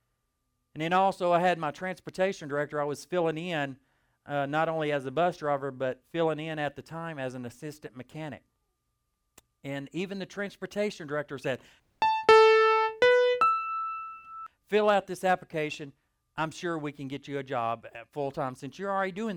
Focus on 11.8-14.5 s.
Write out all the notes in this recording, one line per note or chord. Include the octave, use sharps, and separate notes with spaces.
A5
A4
B4
E6